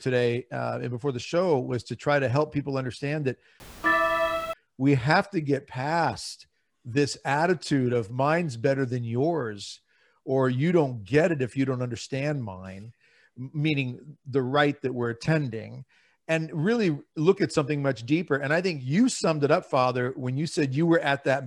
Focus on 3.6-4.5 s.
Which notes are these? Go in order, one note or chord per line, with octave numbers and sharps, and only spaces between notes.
E4 E5 D6 A6